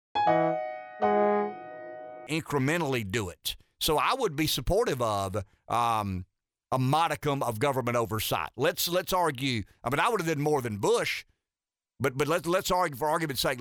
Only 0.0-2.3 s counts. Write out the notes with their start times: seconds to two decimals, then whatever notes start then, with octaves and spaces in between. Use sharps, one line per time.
0.15 G#5
0.27 E3 D#5 F#5
1.02 G#3 D#5 F#5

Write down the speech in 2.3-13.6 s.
incrementally do it. So I would be supportive of um, a modicum of government oversight. Let's let's argue. I mean, I would have done more than Bush. But but let's let's argue for argument's sake.